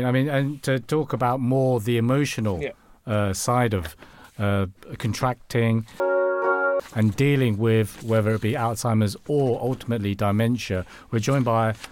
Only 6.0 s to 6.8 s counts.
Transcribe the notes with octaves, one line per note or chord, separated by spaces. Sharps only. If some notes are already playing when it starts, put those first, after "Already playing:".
Already playing: C#4 F#4 A#4
C#4 F#4 A#4